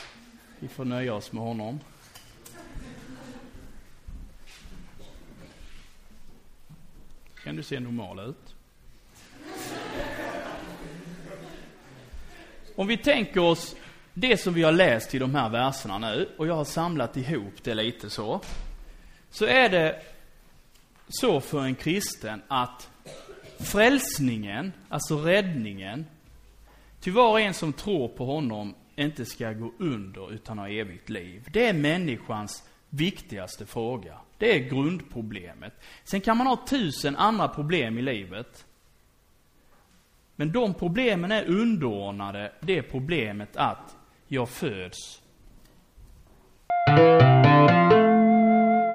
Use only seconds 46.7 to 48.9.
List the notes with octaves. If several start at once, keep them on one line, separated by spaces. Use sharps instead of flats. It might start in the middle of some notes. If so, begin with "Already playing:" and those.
Already playing: F5
D3
E3
C3
D3
F3
A3